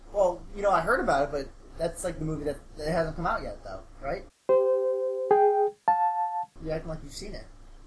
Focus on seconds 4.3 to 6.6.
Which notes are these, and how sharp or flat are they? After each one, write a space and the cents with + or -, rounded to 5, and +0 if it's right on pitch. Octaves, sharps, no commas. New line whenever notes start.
G4 +0 C5 -20
G#4 +0 G5 +0
F5 +15 A5 +0